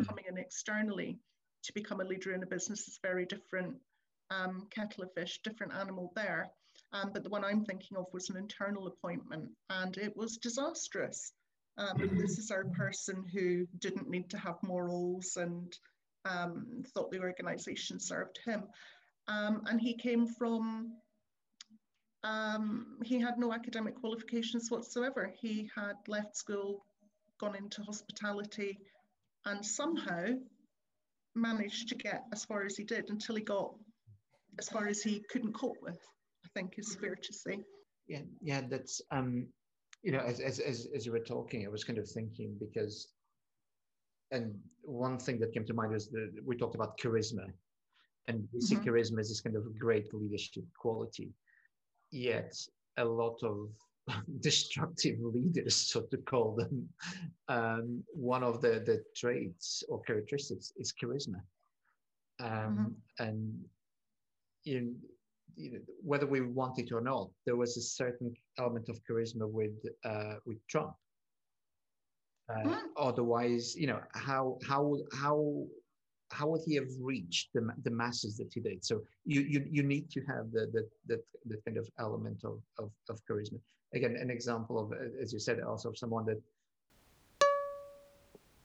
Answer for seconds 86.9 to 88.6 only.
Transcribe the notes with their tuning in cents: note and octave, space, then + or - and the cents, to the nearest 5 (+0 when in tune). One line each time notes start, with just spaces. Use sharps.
C#5 +45